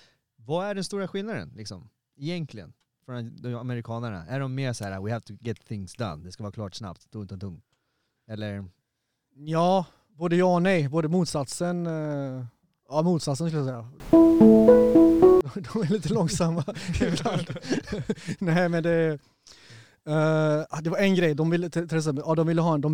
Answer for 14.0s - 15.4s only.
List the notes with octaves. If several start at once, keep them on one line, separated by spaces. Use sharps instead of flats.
E4
A3
B4
E4
F#4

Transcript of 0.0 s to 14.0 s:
Vad är den stora skillnaden liksom? Egentligen? Från de amerikanerna? Är de mer så här we have to get things done, det ska vara klart snabbt, tung, tung, tung? Eller? Ja, både ja och nej. Både motsatsen, eh, ja motsatsen skulle jag säga.